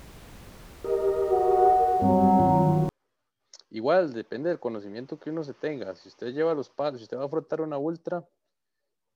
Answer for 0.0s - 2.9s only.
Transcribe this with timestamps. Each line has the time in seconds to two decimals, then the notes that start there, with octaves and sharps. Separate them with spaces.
0.84 G4 A#4 D#5
1.30 F#4
2.01 G2 F#3 G3 C4
2.40 D#3 F4